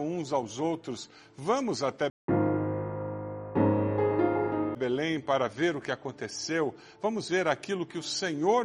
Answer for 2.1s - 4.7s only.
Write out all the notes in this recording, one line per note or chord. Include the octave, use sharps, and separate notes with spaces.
G#1 G#2 D#3 F4
G#1 G#2 G#3 C#4
G#4
D#4
F4
G#4
D#4